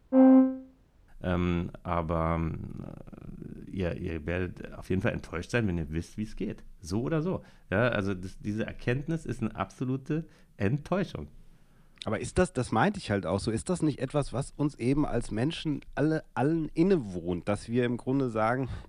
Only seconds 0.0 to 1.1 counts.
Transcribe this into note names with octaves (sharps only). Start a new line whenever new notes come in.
C4